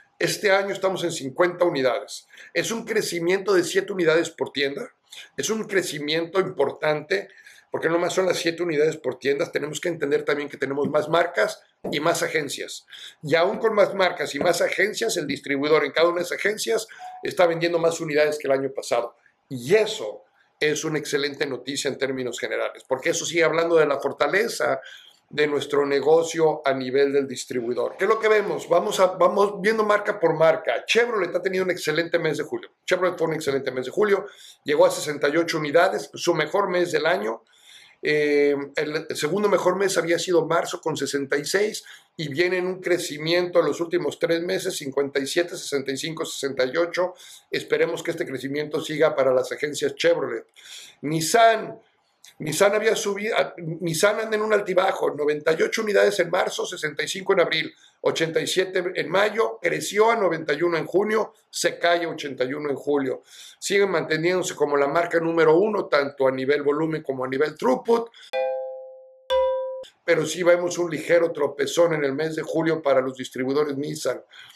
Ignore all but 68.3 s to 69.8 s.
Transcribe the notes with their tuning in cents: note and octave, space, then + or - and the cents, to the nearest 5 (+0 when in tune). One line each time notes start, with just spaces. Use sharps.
C5 -5 E5 +0 G#5 -45
C5 +0 B5 -10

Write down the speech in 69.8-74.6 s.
pero sí vemos un ligero tropezón en el mes de julio para los distribuidores Nissan.